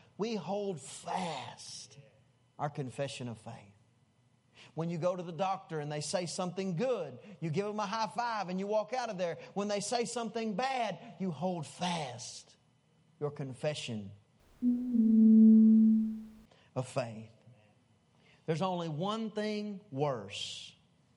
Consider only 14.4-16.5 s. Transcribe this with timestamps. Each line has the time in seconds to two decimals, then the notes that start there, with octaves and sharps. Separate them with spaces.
14.63 B3
14.94 A3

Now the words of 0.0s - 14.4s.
We hold fast our confession of faith. When you go to the doctor and they say something good, you give them a high five and you walk out of there. When they say something bad, you hold fast your confession